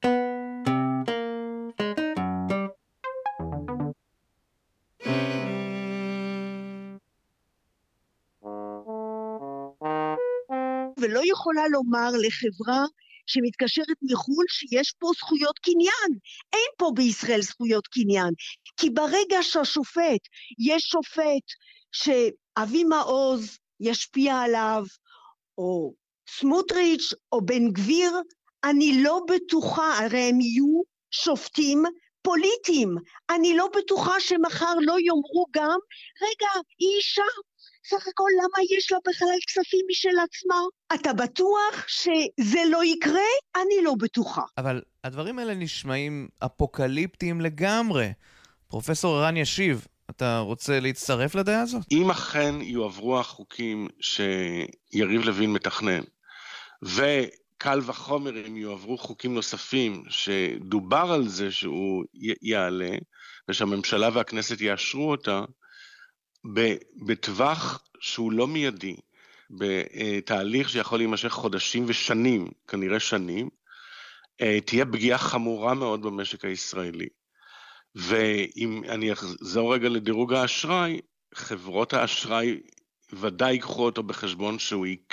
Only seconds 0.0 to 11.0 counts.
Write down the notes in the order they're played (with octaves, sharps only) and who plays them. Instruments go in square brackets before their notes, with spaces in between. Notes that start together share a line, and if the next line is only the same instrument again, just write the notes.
[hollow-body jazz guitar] B3
C3
A#3
G#3
D#4
F#2
G3
[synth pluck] C5
G#5
E2
D3
B3
D3
[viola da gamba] C3 C#4 B4
G3
[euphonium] G#2
A3
C#3
D#3
B4
C4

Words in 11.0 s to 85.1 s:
ולא יכולה לומר לחברה שמתקשרת מחו"ל שיש פה זכויות קניין. אין פה בישראל זכויות קניין. כי ברגע שהשופט, יש שופט שאבי מעוז ישפיע עליו, או סמוטריץ' או בן גביר, אני לא בטוחה, הרי הם יהיו שופטים פוליטיים. אני לא בטוחה שמחר לא יאמרו גם, רגע, היא אישה, סך הכל למה יש לה בכלל כספים משל עצמה? אתה בטוח שזה לא יקרה? אני לא בטוחה. אבל הדברים האלה נשמעים אפוקליפטיים לגמרי. פרופסור ערן ישיב, אתה רוצה להצטרף לדעה הזאת? אם אכן יועברו החוקים שיריב לוין מתכנן, וקל וחומר אם יועברו חוקים נוספים שדובר על זה שהוא יעלה, ושהממשלה והכנסת יאשרו אותה, בטווח שהוא לא מיידי, בתהליך שיכול להימשך חודשים ושנים, כנראה שנים, אה, תהיה פגיעה חמורה מאוד במשק הישראלי. ואם אני אחזור רגע לדירוג האשראי, חברות האשראי ודאי ייקחו אותו בחשבון שהוא,